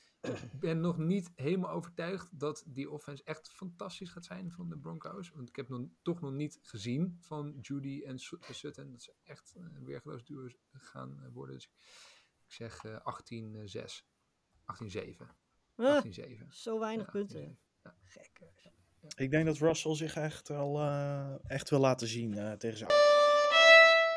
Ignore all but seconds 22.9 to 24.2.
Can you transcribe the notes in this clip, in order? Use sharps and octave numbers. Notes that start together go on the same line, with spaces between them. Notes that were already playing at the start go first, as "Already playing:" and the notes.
Already playing: D5
E5